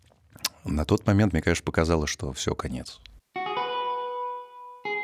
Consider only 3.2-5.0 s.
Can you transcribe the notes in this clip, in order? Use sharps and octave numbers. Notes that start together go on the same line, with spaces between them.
F#4
G#4
B4
G#4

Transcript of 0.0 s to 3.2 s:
На тот момент мне, конечно, показалось, что все, конец.